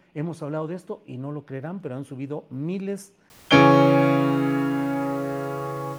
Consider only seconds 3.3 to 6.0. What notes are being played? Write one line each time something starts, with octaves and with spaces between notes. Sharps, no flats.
C#3 E3 C#4 C#5 D7 G7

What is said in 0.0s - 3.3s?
Hemos hablado de esto y no lo creerán, pero han subido miles